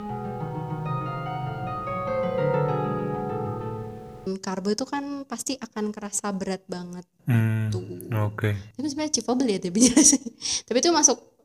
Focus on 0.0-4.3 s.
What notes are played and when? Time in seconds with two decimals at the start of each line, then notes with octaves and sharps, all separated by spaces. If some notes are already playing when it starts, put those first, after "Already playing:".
Already playing: G#3
0.09 B2
0.24 G3
0.40 D#3
0.55 D#3
0.70 D#3
0.85 C3 D#5
1.01 D#3
1.06 F5
1.16 D#3
1.26 F#5
1.31 C3
1.46 A2 F5
1.61 F#3
1.67 D#5
1.77 A2
1.87 C#5
1.92 F#3
2.06 A3 C5
2.23 F#3 B4
2.38 D3 A#4
2.53 D3 A4
2.68 B2 G#4
2.84 G#3
2.98 G#3
3.14 B2
3.29 A2 A4
3.45 A2
3.60 A3 A4